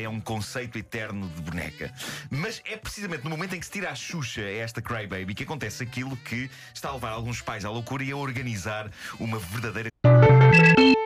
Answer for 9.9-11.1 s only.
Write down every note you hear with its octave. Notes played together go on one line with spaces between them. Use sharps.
B2 D4
A4
C3
A4
E3
A4
C4 A4